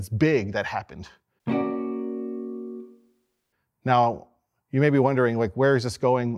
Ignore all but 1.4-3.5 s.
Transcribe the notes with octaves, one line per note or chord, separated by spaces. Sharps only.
A#3 C#4 F#4 D5